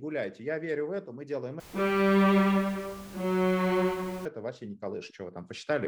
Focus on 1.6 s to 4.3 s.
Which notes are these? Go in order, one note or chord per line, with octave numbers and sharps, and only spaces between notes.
G3
F#3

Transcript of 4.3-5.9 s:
это, не колыш, что вы там посчитали,